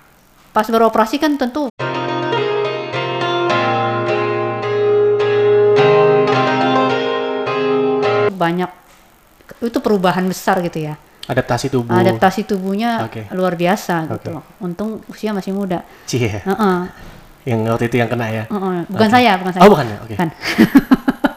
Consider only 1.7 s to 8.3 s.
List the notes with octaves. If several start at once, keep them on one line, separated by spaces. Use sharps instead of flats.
C3 F3 A#3 D#4
D#4
D#4
D#4
A#4
C3 F3 A#3 G#4
D#4
C3 F3 A#3
F4
A#2 G#3 C4
A#2 G#3 C4
A#2 G#3 C4 G#4
A#2 G#3 C4 G#4
C3 D#3 G#3 C4
G#4
C3 D#3 G#3 C4 F4
D#4
F4
C5
C3 D#3 G#3 C4 A#4
C3 D#3 C4 G#4
A#2 G#3 C4